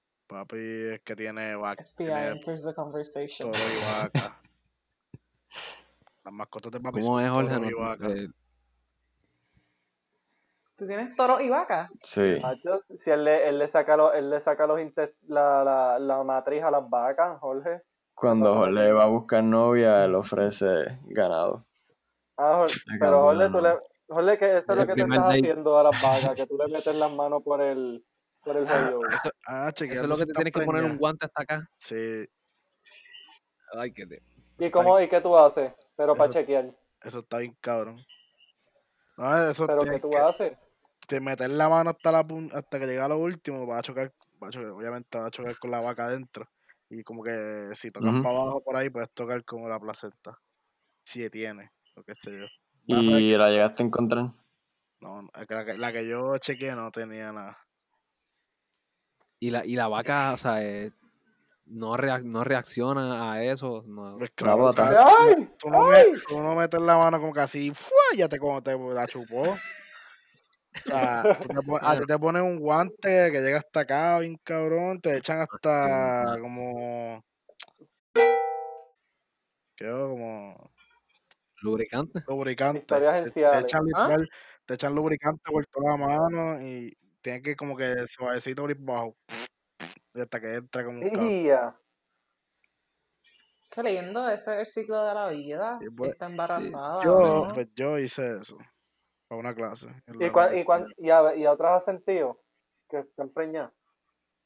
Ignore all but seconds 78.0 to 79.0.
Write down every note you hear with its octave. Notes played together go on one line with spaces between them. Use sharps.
A#4 B4 E5 G5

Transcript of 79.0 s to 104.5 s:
¿Qué como. Lubricante. Lubricante. Te, te, echan ¿Ah? te echan lubricante por toda la mano y tienes que como que suavecito abrir bajo. Y hasta que entra como un Qué lindo, ese es el ciclo de la vida. si pues, está embarazada. Yo, pues yo hice eso. Para una clase. ¿Y, y, y, a, ¿Y a otras has sentido? ¿Que estén preñadas?